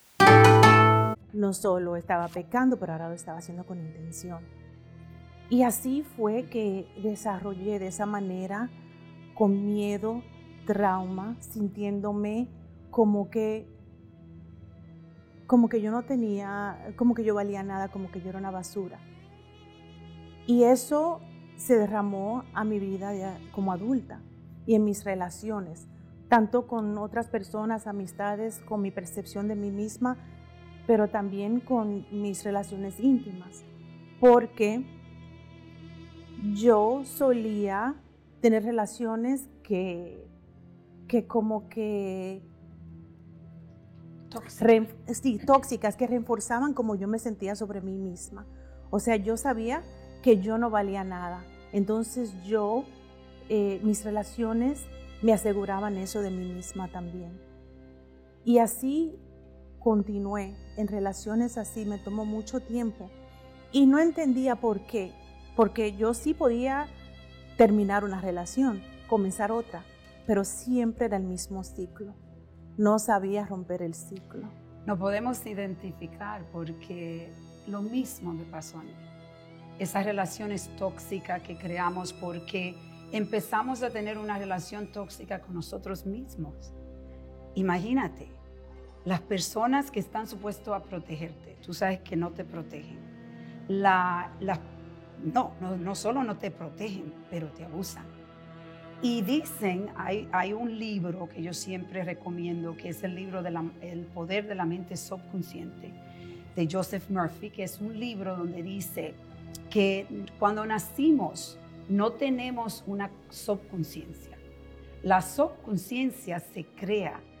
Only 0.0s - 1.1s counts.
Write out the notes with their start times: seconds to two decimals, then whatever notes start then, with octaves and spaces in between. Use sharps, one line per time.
0.20 G4
0.26 A2 A4
0.44 B4
0.63 A3 A4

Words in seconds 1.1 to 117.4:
no solo estaba pecando, pero ahora lo estaba haciendo con intención. Y así fue que desarrollé de esa manera, con miedo, trauma, sintiéndome como que como que yo no tenía, como que yo valía nada, como que yo era una basura. Y eso se derramó a mi vida como adulta y en mis relaciones, tanto con otras personas, amistades, con mi percepción de mí misma, pero también con mis relaciones íntimas, porque yo solía tener relaciones que, que como que tóxicas, que reforzaban como yo me sentía sobre mí misma. O sea, yo sabía que yo no valía nada. Entonces yo, eh, mis relaciones me aseguraban eso de mí misma también. Y así continué en relaciones así, me tomó mucho tiempo y no entendía por qué porque yo sí podía terminar una relación, comenzar otra, pero siempre era el mismo ciclo. No sabía romper el ciclo. No podemos identificar porque lo mismo me pasó a mí. Esas relaciones tóxicas que creamos porque empezamos a tener una relación tóxica con nosotros mismos. Imagínate, las personas que están supuestos a protegerte, tú sabes que no te protegen. La, las no, no, solo no te protegen, pero te abusan. Y dicen, hay, hay un libro que yo siempre recomiendo, que es el libro del El poder de la mente subconsciente, de Joseph Murphy, que es un libro donde dice que cuando nacimos no tenemos una subconsciencia. La subconsciencia se crea